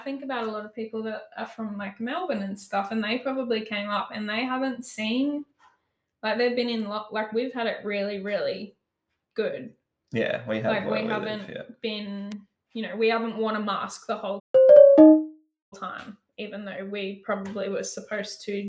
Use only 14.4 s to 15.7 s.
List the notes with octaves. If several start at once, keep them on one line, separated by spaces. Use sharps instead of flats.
C5
D5
C#5
D#4 D#5